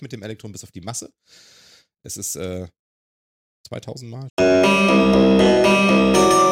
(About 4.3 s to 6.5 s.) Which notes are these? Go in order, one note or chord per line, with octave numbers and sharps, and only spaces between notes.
F#2
G3
C2
C2
B2
G3
C2
F#3 D5
D5